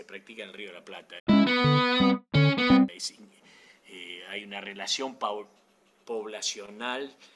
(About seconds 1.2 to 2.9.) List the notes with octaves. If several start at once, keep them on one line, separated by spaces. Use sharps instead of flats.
G#3 C#4 E4
B3
D3
G3 C4
D3 C#4
B3
G3 C4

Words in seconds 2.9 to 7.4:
Es, eh, hay una relación poblacional